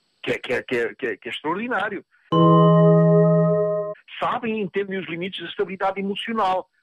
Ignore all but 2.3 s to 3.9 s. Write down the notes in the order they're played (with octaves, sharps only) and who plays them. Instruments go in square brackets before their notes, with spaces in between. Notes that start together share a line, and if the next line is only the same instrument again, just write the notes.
[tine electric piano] E3 [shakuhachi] G#4 [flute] D#5 [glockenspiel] C6